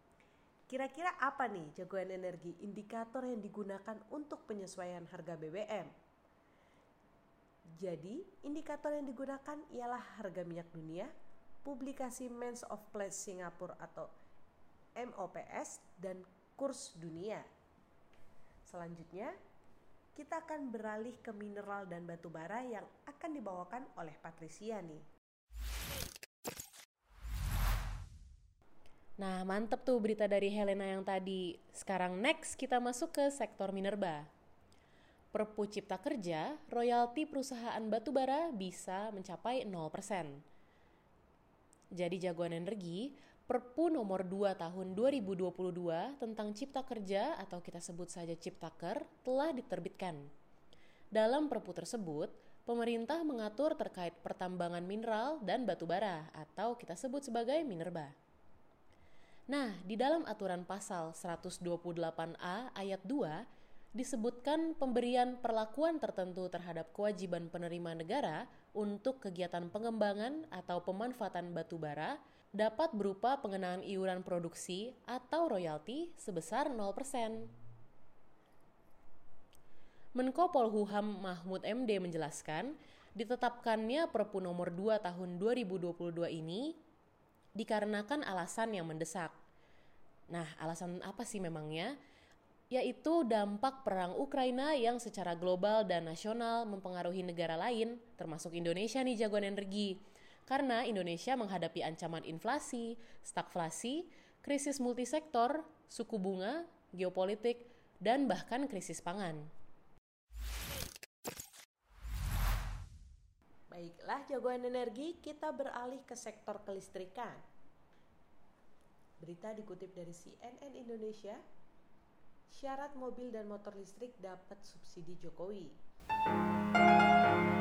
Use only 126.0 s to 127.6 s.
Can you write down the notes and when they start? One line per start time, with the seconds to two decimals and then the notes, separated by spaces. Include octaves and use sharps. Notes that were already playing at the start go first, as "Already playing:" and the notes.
126.09 A5
126.26 G#2 F3 G#3
126.75 G#2 F3 G#3 F5
126.88 G#5
126.99 F5
127.23 G#2 F3 G#3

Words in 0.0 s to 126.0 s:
Kira-kira apa nih jagoan energi indikator yang digunakan untuk penyesuaian harga BBM? Jadi, indikator yang digunakan ialah harga minyak dunia, publikasi Mens of Pledge Singapura atau MOPS, dan kurs dunia. Selanjutnya, kita akan beralih ke mineral dan batu bara yang akan dibawakan oleh Patricia nih. Nah, mantep tuh berita dari Helena yang tadi. Sekarang next kita masuk ke sektor minerba. Perpu Cipta Kerja, royalti perusahaan batubara bisa mencapai 0%. Jadi jagoan energi, Perpu nomor 2 tahun 2022 tentang Cipta Kerja atau kita sebut saja Ciptaker telah diterbitkan. Dalam Perpu tersebut, pemerintah mengatur terkait pertambangan mineral dan batubara atau kita sebut sebagai minerba. Nah, di dalam aturan pasal 128A ayat 2 disebutkan pemberian perlakuan tertentu terhadap kewajiban penerima negara untuk kegiatan pengembangan atau pemanfaatan batu bara dapat berupa pengenaan iuran produksi atau royalti sebesar 0%. Menko Polhukam Mahmud MD menjelaskan, ditetapkannya Perpu nomor 2 tahun 2022 ini dikarenakan alasan yang mendesak. Nah, alasan apa sih memangnya? Yaitu dampak perang Ukraina yang secara global dan nasional mempengaruhi negara lain, termasuk Indonesia nih jagoan energi. Karena Indonesia menghadapi ancaman inflasi, stagflasi, krisis multisektor, suku bunga, geopolitik, dan bahkan krisis pangan. Baiklah jagoan energi, kita beralih ke sektor kelistrikan. Berita dikutip dari CNN Indonesia, syarat mobil dan motor listrik dapat subsidi Jokowi.